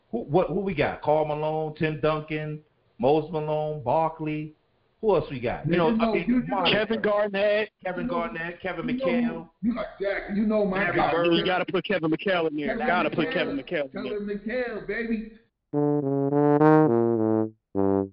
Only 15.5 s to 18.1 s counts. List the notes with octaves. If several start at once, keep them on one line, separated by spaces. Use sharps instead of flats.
D3
C#3
D3
D#3
A#2
A2
G2